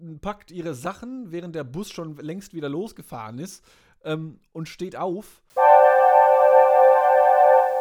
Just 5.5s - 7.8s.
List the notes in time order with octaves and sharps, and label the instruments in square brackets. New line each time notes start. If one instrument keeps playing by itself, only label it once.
[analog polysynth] C5 D5 F#5 G5 A5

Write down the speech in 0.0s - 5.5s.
packt ihre Sachen, während der Bus schon längst wieder losgefahren ist, ähm, und steht auf